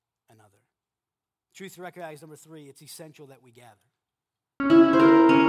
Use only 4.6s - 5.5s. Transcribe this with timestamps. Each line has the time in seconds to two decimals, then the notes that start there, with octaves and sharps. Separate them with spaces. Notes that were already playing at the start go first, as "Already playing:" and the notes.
Already playing: C#4
4.70 E4
4.93 C5
5.00 A#4
5.29 C#4